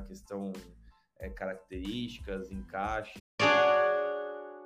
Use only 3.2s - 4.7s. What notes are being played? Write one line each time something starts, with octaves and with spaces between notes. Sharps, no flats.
D4 F#4 G#4 C#5 D5